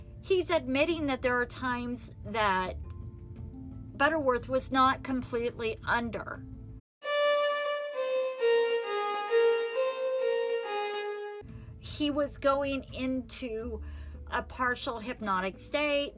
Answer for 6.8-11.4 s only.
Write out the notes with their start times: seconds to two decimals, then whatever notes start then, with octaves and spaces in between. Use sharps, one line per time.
7.04 D5
7.94 C5
8.40 A#4
8.85 G#4
9.29 A#4
9.75 C5
10.20 A#4
10.65 G#4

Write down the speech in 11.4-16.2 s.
He was going into a partial hypnotic state.